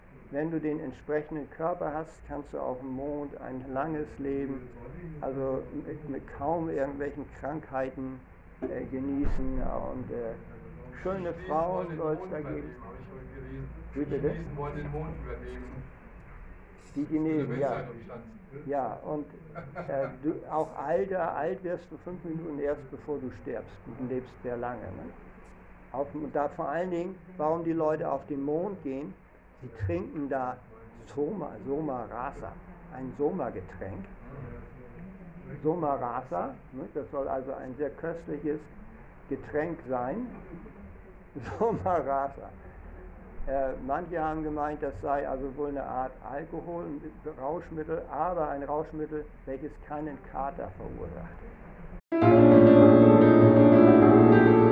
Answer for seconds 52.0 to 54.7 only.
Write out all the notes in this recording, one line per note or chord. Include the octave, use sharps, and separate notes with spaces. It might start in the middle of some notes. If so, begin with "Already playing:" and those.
E4
A#1 F4
C#4
D4
A2 F3 C#4
D4
A#1 G#4
A4
A2 F3
D#4
A#1 C#4
D4
A2 F3 E4
F#4
A#1 G#4
A4
A2 F3 G4
A4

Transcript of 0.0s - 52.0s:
Wenn du den entsprechenden Körper hast, kannst du auf dem Mond ein langes Leben, also mit, mit kaum irgendwelchen Krankheiten äh, genießen und äh, schöne Frauen soll es da geben. Wie bitte? Die Chinesen, ja. Ja, und äh, du, auch alter, alt wirst du fünf Minuten erst, bevor du stirbst. Du lebst sehr lange. Ne? Auf, und da vor allen Dingen, warum die Leute auf den Mond gehen, sie trinken da Soma, Soma Rasa, ein Soma-Getränk. Soma Rasa, ne, das soll also ein sehr köstliches Getränk sein. Soma Rasa. Äh, manche haben gemeint, das sei also wohl eine Art Alkohol, ein Rauschmittel, aber ein Rauschmittel, welches keinen Kater verursacht.